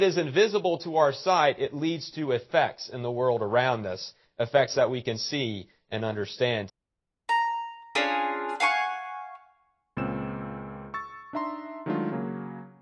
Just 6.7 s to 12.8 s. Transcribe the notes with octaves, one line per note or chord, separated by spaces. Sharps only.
A#5
C#4 D4 F4 G#4
F5 F#5 G#5 C#6
C#2 A#2 C4 C#4 E6 E7
C#6 E6 A6
D4 D#4 E5 A#5 C6
D#3 F#3 G#3 A3 D4 F4
C#3 F#3 A#3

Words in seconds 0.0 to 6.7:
is invisible to our sight, it leads to effects in the world around us, effects that we can see and understand